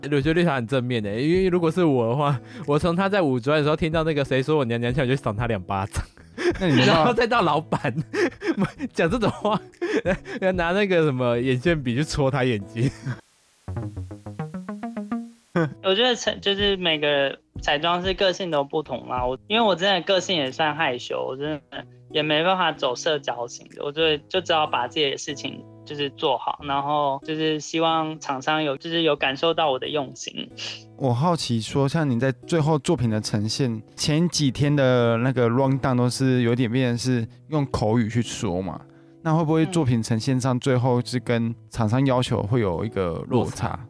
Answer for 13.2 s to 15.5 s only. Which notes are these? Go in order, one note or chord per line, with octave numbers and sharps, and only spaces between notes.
F#2
A#2
G#2
F#2
G#2
G#2
D#3
F#3
G#3
A#3
G#3
A#3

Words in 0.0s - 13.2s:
我觉得绿茶很正面的，因为如果是我的话，我从他在五专的时候听到那个谁说我娘娘腔，我就赏他两巴掌。那你 然后再到老板讲这种话，要拿那个什么眼线笔去戳他眼睛。